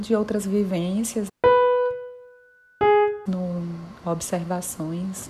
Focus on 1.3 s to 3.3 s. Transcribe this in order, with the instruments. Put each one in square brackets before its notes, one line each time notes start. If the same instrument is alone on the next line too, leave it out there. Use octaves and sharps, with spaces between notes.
[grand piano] B4
G#4